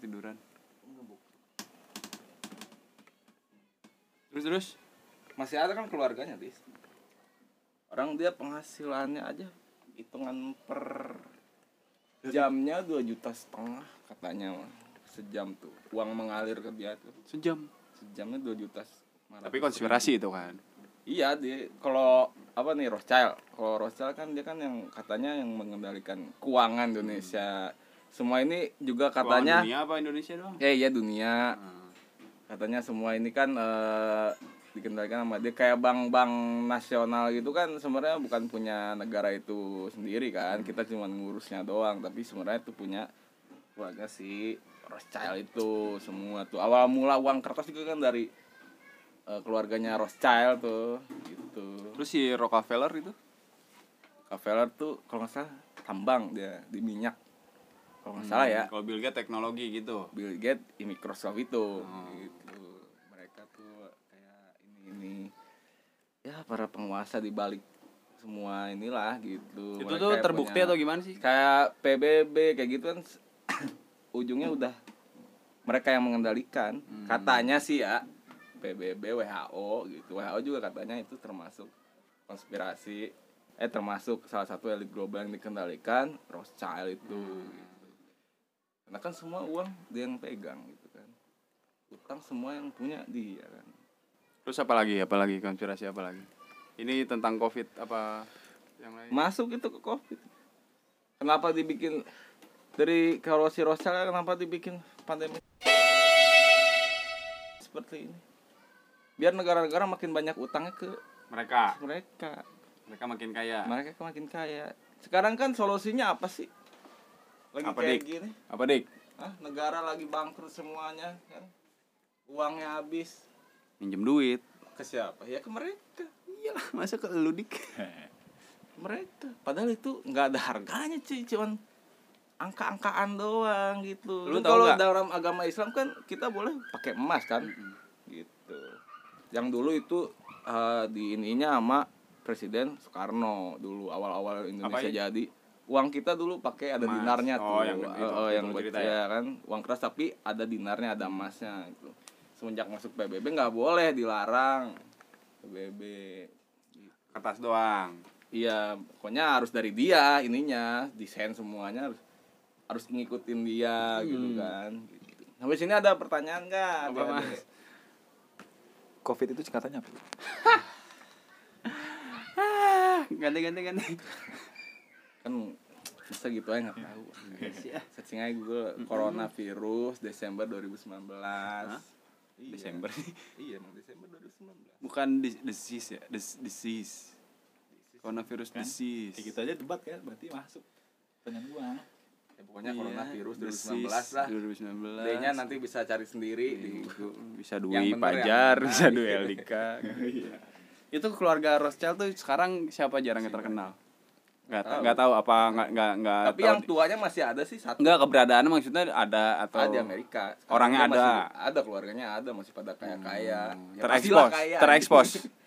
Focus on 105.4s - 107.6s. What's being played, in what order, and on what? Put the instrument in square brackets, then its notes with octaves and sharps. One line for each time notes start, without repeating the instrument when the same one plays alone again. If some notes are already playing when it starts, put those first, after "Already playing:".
[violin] E5 F#5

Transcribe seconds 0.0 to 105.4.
tiduran. Terus terus? Masih ada kan keluarganya dis orang dia penghasilannya aja hitungan per jamnya dua juta setengah katanya sejam tuh uang mengalir ke dia tuh. Sejam. sejamnya dua juta Tapi konspirasi itu kan. iya dia kalau apa nih Rothschild. Kalau Rothschild kan dia kan yang katanya yang mengendalikan keuangan Indonesia semua ini juga katanya Keuangan dunia apa Indonesia doang? eh iya dunia. Nah, katanya semua ini kan eh, dikendalikan sama dia. Kayak bank-bank nasional gitu kan sebenarnya bukan punya negara itu sendiri kan. Kita cuma ngurusnya doang tapi sebenarnya itu punya keluarga si Rothschild itu semua tuh. Awal mula uang kertas juga kan dari eh, keluarganya Rothschild tuh gitu. Terus si Rockefeller itu? Rockefeller tuh kalau nggak salah tambang dia di minyak kalau nggak salah ya Kalau Bill Gates teknologi gitu. Bill Gates di Microsoft itu Oh. gitu mereka tuh kayak ini ini ya para penguasa di balik semua inilah gitu Itu Mereka tuh terbukti punya- atau gimana sih? kayak PBB kayak gitu kan ujungnya udah mereka yang mengendalikan Hmm. katanya sih ya PBB WHO gitu WHO juga katanya itu termasuk konspirasi eh termasuk salah satu elit global yang dikendalikan Rothschild itu gitu. Karena kan semua uang dia yang pegang gitu kan utang semua yang punya dia kan Terus apa lagi? Apa lagi konspirasi apa lagi? Ini tentang Covid apa yang lain? masuk itu ke covid kenapa dibikin dari kalau si Rothschild kenapa dibikin pandemi